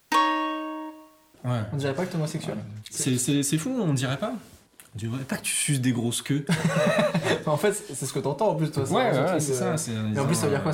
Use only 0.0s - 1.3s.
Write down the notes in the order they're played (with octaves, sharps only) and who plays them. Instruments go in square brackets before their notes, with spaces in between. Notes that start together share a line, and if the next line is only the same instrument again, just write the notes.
[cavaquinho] D#4 C#5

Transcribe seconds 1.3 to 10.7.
Ouais. On dirait pas que t'es homosexuel. C'est, c'est, c'est fou, on dirait pas. On dirait pas que tu suces des grosses queues. En fait, c'est ce que t'entends en plus, toi. Ouais, c'est ça. Et en plus, ça veut dire quoi?